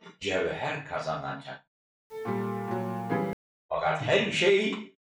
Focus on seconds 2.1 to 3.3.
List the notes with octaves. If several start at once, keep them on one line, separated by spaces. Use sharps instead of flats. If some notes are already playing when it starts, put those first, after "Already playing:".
Already playing: A4
A#2 G3
A#2 F#3
C#3 E3 G3 G#4